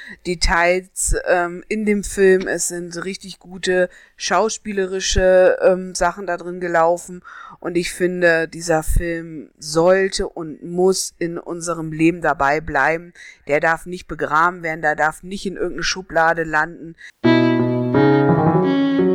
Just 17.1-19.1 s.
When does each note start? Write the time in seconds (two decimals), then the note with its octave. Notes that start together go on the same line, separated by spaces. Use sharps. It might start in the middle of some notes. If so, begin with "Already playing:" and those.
17.24 B2 E4
17.59 B2
17.94 C#3 D#4
18.29 E3
18.38 D#3
18.46 E3
18.55 F#3
18.64 C#4
18.99 F#3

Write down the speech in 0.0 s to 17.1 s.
Details ähm, in dem Film. Es sind richtig gute schauspielerische ähm, Sachen da drin gelaufen. Und ich finde, dieser Film sollte und muss in unserem Leben dabei bleiben. Der darf nicht begraben werden, der darf nicht in irgendeine Schublade landen.